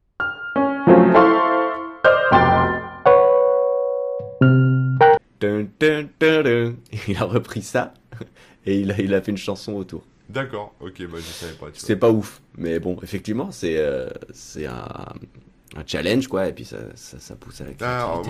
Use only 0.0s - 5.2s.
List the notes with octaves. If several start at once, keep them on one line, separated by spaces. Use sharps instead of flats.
F6
C#4
F3 F#3 A3 C4 C#4 F4
E4 A4 C5 F5 C6 C#6
C5 D5 D#5 D6 F6 G6
F1 B1 G5 C6 D6 A6
B4 C#5 F#5
C3 F6
A#4 G5 A#5 F#6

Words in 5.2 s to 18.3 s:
Dun, dun, dun, dun. Il a repris ça et il a, il a fait une chanson autour. D'accord, ok, bah je savais pas. C'est pas ouf, mais bon, effectivement, c'est euh, c'est un, un challenge quoi, et puis ça, ça, ça pousse à la Ah, créativité.